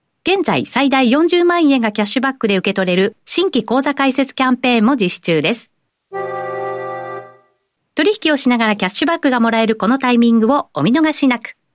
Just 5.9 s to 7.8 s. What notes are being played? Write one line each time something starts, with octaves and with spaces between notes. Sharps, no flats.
B2 F3 G4